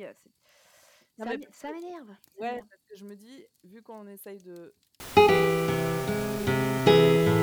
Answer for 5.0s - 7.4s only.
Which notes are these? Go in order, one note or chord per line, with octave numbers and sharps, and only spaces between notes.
G#4
E3 G4
C3
G#3
C3
E3 G#4
A2